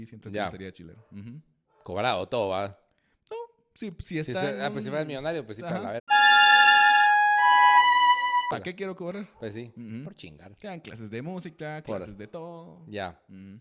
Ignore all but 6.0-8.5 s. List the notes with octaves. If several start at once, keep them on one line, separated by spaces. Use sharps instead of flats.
G#5 F6 A6
B5